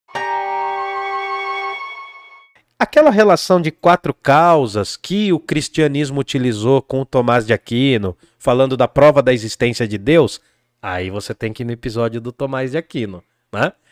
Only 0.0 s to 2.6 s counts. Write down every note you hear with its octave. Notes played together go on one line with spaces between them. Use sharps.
G4 D5 G5 G#5 A#5 C#6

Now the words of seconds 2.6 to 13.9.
Aquela relação de quatro causas que o cristianismo utilizou com o Tomás de Aquino, falando da prova da existência de Deus, aí você tem que ir no episódio do Tomás de Aquino, né?